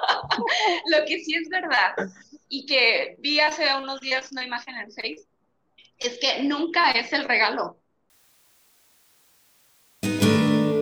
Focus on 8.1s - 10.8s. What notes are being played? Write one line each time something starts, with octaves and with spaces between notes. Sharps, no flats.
B3 D#4 D#5
D#3 A3 D4 A#4 B4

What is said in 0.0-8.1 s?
lo que sí es verdad y que vi hace unos días una imagen en Face es que nunca es el regalo.